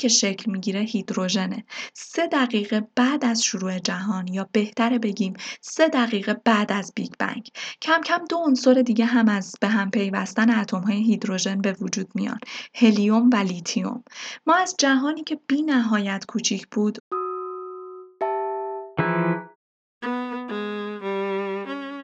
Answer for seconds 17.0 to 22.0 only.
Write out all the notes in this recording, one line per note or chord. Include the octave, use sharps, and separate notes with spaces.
F#4 D#6 E6
G4 E5 A5
E3 F3 E4 G#4 A#5 F#6
B3
G#3
G3
C#4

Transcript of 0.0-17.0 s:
که شکل می‌گیره هیدروژنه. سه دقیقه بعد از شروع جهان یا بهتر بگیم سه دقیقه بعد از بیگ بنگ کم کم دو عنصر دیگه هم از به هم پیوستن اتم های هیدروژن به وجود میان هلیوم و لیتیوم. ما از جهانی که بی نهایت کوچیک بود